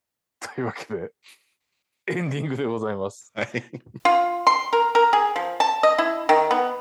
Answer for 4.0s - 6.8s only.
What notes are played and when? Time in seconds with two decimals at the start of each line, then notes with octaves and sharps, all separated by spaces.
4.05 F4
4.47 C6
4.73 A#4
4.95 A#4
5.13 G#4
5.36 F3
5.60 A5
5.83 D#5
5.98 E4
6.29 D#3
6.51 B3